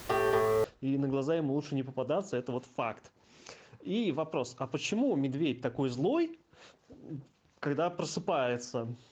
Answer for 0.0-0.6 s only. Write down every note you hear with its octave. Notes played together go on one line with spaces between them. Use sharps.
A2 G4
A2